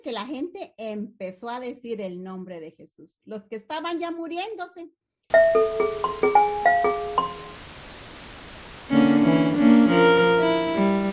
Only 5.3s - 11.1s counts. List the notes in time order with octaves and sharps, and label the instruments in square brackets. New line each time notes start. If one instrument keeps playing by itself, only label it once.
[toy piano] E5
A4
G#4
C6
G#4
G#5
F5
G#4
C6
[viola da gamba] D3 A#3 C#4
E3 C#4
A#3 C#4 D4
F3 A#4
E4
G3